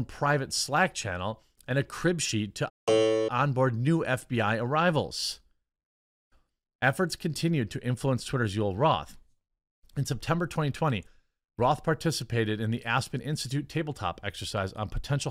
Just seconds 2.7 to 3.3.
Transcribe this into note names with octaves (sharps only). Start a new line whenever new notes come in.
A2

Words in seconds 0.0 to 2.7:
private Slack channel and a crib sheet to